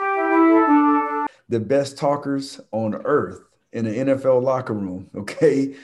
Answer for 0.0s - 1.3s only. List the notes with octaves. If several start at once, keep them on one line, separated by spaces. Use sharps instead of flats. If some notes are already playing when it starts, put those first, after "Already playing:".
Already playing: G4
E4
E4
A4
D4
A4
D4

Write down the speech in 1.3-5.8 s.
the best talkers on earth in the NFL locker room, okay?